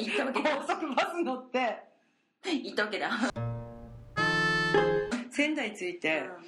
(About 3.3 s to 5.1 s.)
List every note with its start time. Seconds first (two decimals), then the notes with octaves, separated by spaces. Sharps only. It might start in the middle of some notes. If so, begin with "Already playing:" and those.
3.36 A#2
4.17 D#3 F3 A4
4.74 G#4 C5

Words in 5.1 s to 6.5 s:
仙台着いて